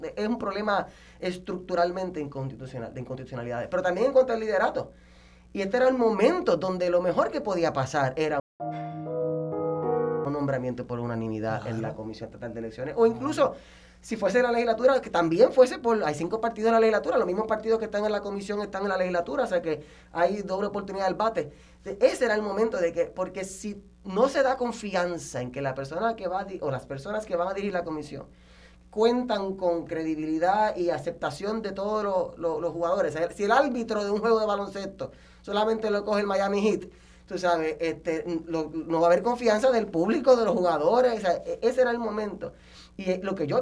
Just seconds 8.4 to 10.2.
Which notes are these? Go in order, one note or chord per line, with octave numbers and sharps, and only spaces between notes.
D#3 D5 F5
D#3
B4 D#5
D#3
D#3 G#4 B4
B4
B3 F#4 A#4